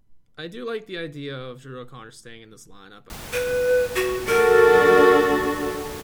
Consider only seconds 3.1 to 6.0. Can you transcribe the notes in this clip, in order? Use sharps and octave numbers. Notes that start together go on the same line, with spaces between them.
B4
F#4
D4 F#4 A4 A#4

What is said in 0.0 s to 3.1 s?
I do like the idea of Drew O'Connor staying in this lineup.